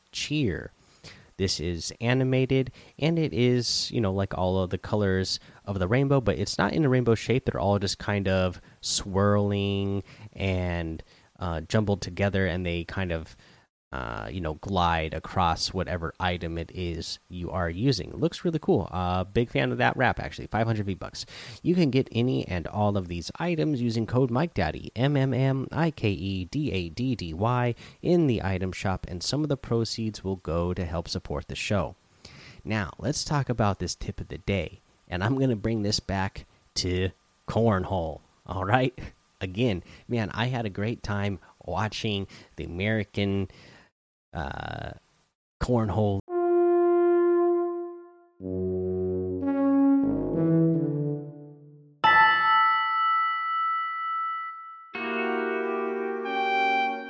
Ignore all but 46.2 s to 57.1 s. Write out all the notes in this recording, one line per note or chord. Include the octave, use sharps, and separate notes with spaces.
F4
F#2
C#4
G#1
E3
D3
A5 E6 B6
A#3 E4 F#4 G4
C#4 G5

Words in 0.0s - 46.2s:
cheer. This is animated and it is, you know, like all of the colors of the rainbow, but it's not in a rainbow shape. They're all just kind of swirling and uh, jumbled together and they kind of uh, you know, glide across whatever item it is you are using. looks really cool. Uh, big fan of that wrap, actually. 500 V bucks. You can get any and all of these items using code MikeDaddy, M M M I K E D A D D Y, in the item shop, and some of the proceeds will go to help support the show. Now, let's talk about this tip of the day, and I'm going to bring this back to cornhole. All right? Again, man, I had a great time watching the American uh, cornhole